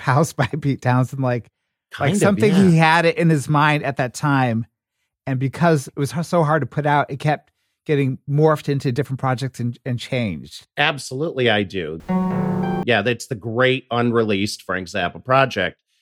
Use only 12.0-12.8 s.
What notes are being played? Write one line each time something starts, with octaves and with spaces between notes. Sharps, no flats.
F#3
D#1
G5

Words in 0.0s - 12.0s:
House by Pete Townshend? Like, like of, something yeah. he had it in his mind at that time. And because it was so hard to put out, it kept getting morphed into different projects and, and changed. Absolutely, I do.